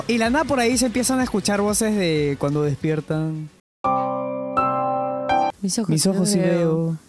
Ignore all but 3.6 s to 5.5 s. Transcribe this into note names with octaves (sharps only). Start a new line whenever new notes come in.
C3 G3 C4 D6
C3 G3 C4 E6
E3 B3 D4 G5